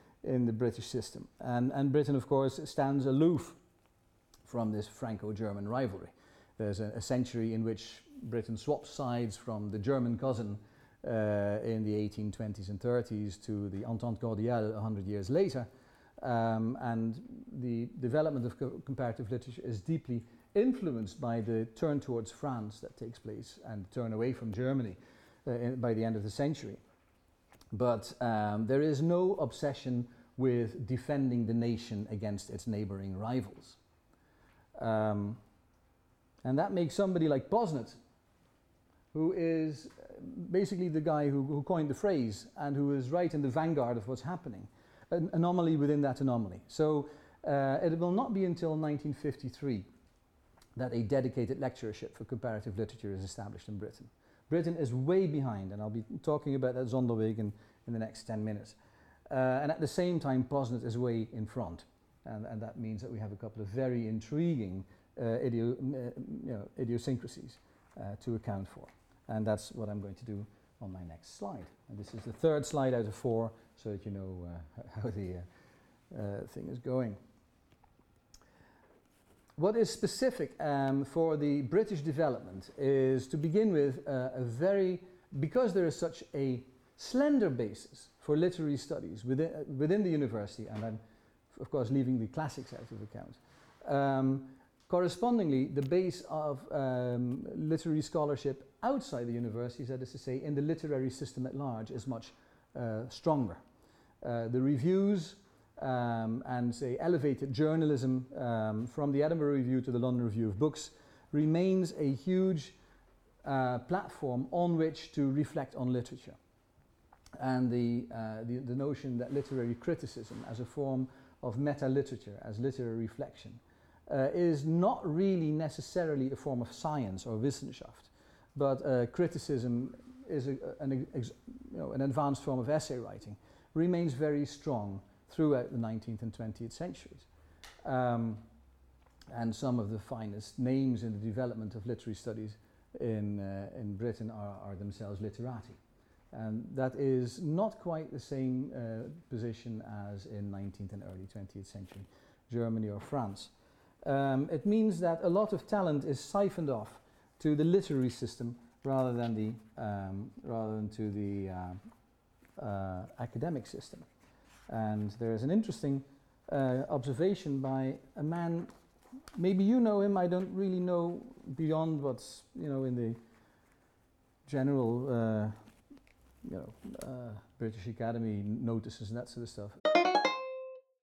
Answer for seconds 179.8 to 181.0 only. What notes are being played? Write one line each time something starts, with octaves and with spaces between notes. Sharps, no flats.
D#5
F4
F#4
G#5
C5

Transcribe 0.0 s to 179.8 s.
in the British system. And, and Britain, of course, stands aloof from this Franco-German rivalry. There's a, a, century in which Britain swaps sides from the German cousin uh, in the 1820s and 30s to the Entente Cordiale 100 years later. Um, and the development of co comparative literature is deeply influenced by the turn towards France that takes place and turn away from Germany uh, in, by the end of the century. But um, there is no obsession with defending the nation against its neighboring rivals. Um, and that makes somebody like Posnett, who is basically the guy who, who, coined the phrase and who is right in the vanguard of what's happening, an anomaly within that anomaly. So uh, it will not be until 1953 that a dedicated lectureship for comparative literature is established in Britain. Britain is way behind, and I'll be talking about that Sonderweg in, in the next 10 minutes. Uh, and at the same time, Posnett is way in front. And, and that means that we have a couple of very intriguing uh, idio, uh, you know, idiosyncrasies uh, to account for. And that's what I'm going to do on my next slide. And this is the third slide out of four, so that you know uh, how the uh, thing is going. What is specific um, for the British development is to begin with uh, a very, because there is such a slender basis for literary studies within, uh, within the university, and I'm of course leaving the classics out of account. Um, correspondingly, the base of um, literary scholarship outside the universities, that is to say, in the literary system at large, is much uh, stronger. Uh, the reviews um, and say elevated journalism um, from the Edinburgh Review to the London Review of Books remains a huge uh, platform on which to reflect on literature. And the, uh, the, the, notion that literary criticism as a form of meta literature, as literary reflection, uh, is not really necessarily a form of science or Wissenschaft, but uh, criticism is a, an, you know, an advanced form of essay writing, remains very strong throughout the 19th and 20th centuries. Um, and some of the finest names in the development of literary studies in, uh, in Britain are, are, themselves literati. And that is not quite the same uh, position as in 19th and early 20th century Germany or France. Um, it means that a lot of talent is siphoned off to the literary system rather than, the, um, rather than to the uh, uh academic system. And there is an interesting uh, observation by a man, maybe you know him, I don't really know beyond what's, you know, in the general, uh, you know, uh, British Academy notices and that sort of stuff.